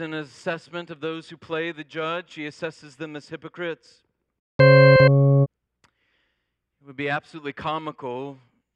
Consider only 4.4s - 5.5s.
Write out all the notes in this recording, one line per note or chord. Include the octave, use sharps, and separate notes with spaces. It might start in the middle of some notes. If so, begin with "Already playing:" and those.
C#3 C5
C#3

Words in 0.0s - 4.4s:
in his assessment of those who play the judge. He assesses them as hypocrites.